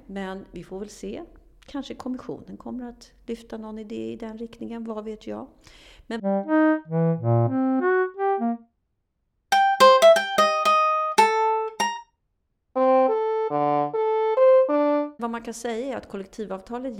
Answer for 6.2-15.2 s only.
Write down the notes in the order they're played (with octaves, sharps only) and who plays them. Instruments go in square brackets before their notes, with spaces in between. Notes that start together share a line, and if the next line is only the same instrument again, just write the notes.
[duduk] G3
D#4
E3
A#2
C4
F#4
G4
A#3
[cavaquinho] G5
C5
E5
G5
D#5
D#5
A4
A#5
[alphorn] C4
A4
D3
A4
C5
D4